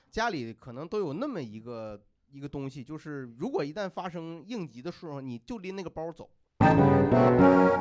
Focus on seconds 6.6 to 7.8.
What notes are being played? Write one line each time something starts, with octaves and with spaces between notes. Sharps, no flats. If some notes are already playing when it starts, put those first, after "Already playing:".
A1 D3 D#4 G5 A5
G2 C#3 B3
B2 F#3 A3 C4
F#2 C#4 A#4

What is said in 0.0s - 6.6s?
家里可能都有那么一个一个东西，就是如果一旦发生应急的时候，你就拎那个包走。